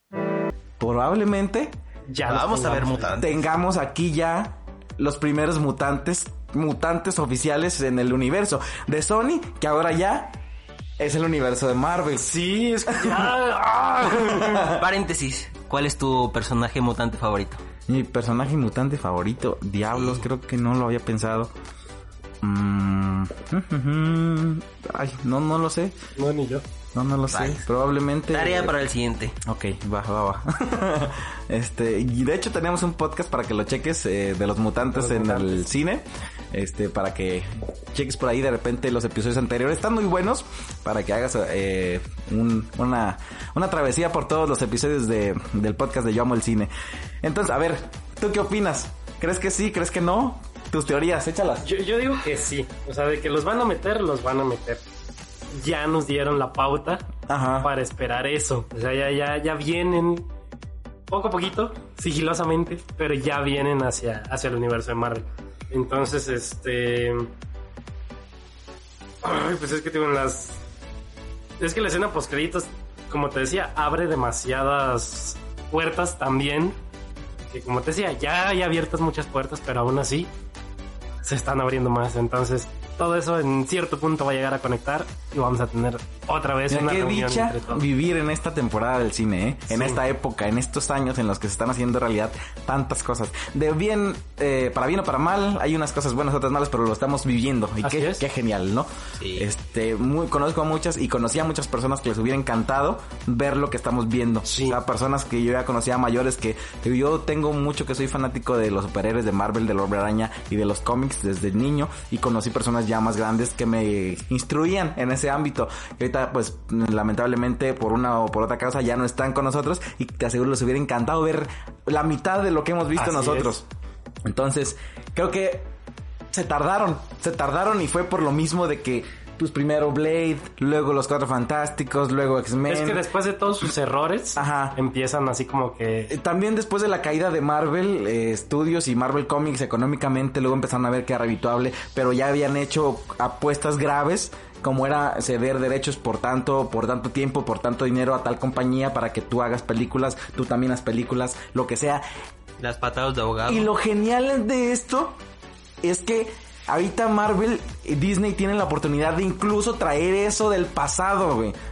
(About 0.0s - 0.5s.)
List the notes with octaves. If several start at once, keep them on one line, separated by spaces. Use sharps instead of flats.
A2 E3 G3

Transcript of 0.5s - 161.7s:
Probablemente Ya Vamos a ver mutantes. tengamos aquí ya los primeros mutantes, mutantes oficiales en el universo de Sony, que ahora ya es el universo de Marvel. Sí, es. Paréntesis. ¿Cuál es tu personaje mutante favorito? Mi personaje mutante favorito, Diablos, Sí. creo que no lo había pensado. Mm, ay, no, no lo sé. No, ni yo. No, no lo sé. Probablemente. Tarea para el siguiente. Ok, va, va, va. este, y de hecho tenemos un podcast para que lo cheques eh, de los mutantes Los en el cine. Este, para que cheques por ahí de repente los episodios anteriores. Están muy buenos para que hagas eh, un- una, una travesía por todos los episodios de, del podcast de Yo Amo el Cine. Entonces, a ver, ¿tú qué opinas? ¿Crees que sí? ¿Crees que no? Tus teorías, échalas. Yo, yo digo que sí. O sea, de que los van a meter, los van a meter. Ya nos dieron la pauta Ajá. para esperar eso. O sea, ya, ya, ya vienen poco a poquito, sigilosamente, pero ya vienen hacia, hacia el universo de Marvel. Entonces, este. Ay, pues es que tienen las. Es que la escena post créditos, como te decía, abre demasiadas puertas también. Que como te decía, ya hay abiertas muchas puertas, pero aún así se están abriendo más. Entonces, todo eso en cierto punto va a llegar a conectar y vamos a tener otra vez Mira, una qué reunión dicha entre todos. vivir en esta temporada del cine, ¿eh? En Sí. esta época, en estos años en los que se están haciendo realidad tantas cosas. De bien, eh, para bien o para mal, hay unas cosas buenas, otras malas, pero lo estamos viviendo. Y Así qué, es. qué genial, ¿no? Sí. Este, muy, conozco a muchas y conocí a muchas personas que les hubiera encantado ver lo que estamos viendo. Sí. O sea, personas que yo ya conocía mayores que, yo tengo mucho que soy fanático de los superhéroes de Marvel, del Hombre Araña y de los cómics desde niño y conocí personas ya más grandes que me instruían en ese ámbito. Ahorita, pues, lamentablemente, por una o por otra causa ya no están con nosotros y te aseguro les hubiera encantado ver la mitad de lo que hemos visto Así nosotros. Entonces, creo que se tardaron, se tardaron y fue por lo mismo de que, pues primero Blade, luego los Cuatro Fantásticos, luego X-Men. Es que después de todos sus errores, Ajá. empiezan así como que... Eh, También después de la caída de Marvel eh, Studios y Marvel Comics económicamente, luego empezaron a ver que era redituable, pero ya habían hecho apuestas graves, como era ceder derechos por tanto, por tanto tiempo, por tanto dinero a tal compañía para que tú hagas películas, tú también hagas películas, lo que sea. Las patadas de abogado. Y lo genial de esto es que ahorita Marvel y Disney tienen la oportunidad de incluso traer eso del pasado, güey.